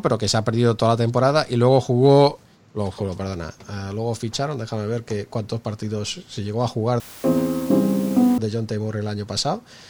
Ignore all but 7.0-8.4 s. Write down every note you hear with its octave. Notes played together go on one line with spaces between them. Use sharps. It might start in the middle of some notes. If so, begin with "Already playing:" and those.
E2 C4
C#3 E3 G3 C4
B3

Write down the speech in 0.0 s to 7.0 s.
pero que se ha perdido toda la temporada y luego jugó, luego jugó, perdona, ah, luego ficharon, déjame ver que cuántos partidos se llegó a jugar